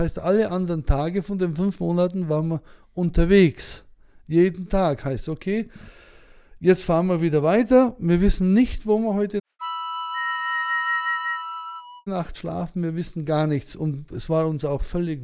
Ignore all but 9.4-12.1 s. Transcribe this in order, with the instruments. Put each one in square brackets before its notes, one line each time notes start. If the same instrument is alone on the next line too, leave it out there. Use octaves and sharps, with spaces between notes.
[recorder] B5 [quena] E6
[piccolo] A#6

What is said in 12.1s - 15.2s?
Nacht schlafen. Wir wissen gar nichts. Und es war uns auch völlig